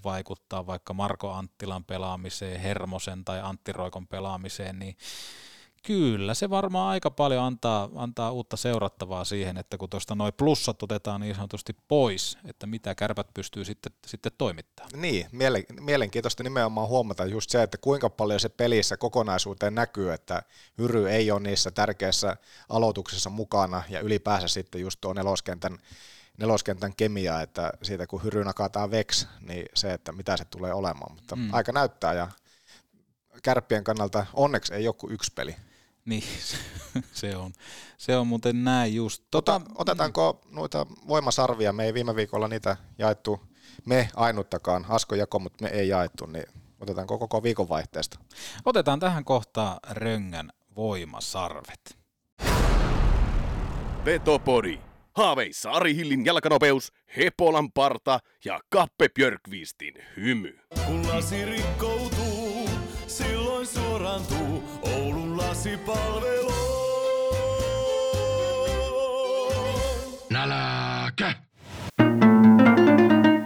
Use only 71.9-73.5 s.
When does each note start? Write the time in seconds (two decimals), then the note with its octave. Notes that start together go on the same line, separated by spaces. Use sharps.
71.99 A#2 D#4
72.21 A2 A3
72.44 A2
72.59 C4
72.65 A2 A#3
72.77 F4
72.87 A2 D4
72.98 F4
73.10 A2 D#4
73.24 D#4